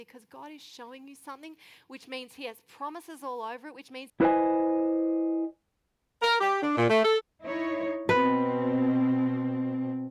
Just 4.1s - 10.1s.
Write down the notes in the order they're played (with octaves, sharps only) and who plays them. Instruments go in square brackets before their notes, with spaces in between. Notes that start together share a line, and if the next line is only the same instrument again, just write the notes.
[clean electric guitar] E4 B4 C5 D#5 G#5
[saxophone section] A#4
G4
D4
A#2
A3
A4
[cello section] D#4 E4 C#5
[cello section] B2 C4 [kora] B4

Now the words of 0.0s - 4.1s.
because God is showing you something, which means He has promises all over it, which means